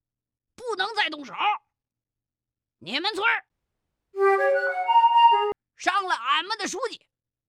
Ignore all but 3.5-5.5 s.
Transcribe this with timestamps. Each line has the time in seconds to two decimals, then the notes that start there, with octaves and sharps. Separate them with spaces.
4.16 G4
4.37 C#5
4.53 F#6
4.68 F#5
4.85 A#5
5.13 A#5
5.30 G#4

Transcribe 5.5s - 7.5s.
伤了俺们的书记，